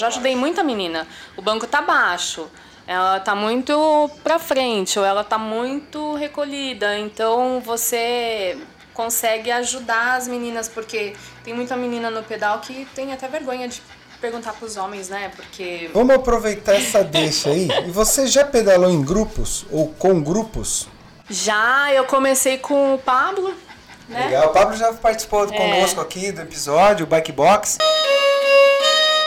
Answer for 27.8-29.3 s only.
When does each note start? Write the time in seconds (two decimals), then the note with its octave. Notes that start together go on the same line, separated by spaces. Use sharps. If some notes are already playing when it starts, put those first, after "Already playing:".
Already playing: D#5
28.06 C#5
28.44 C#5
28.81 D#5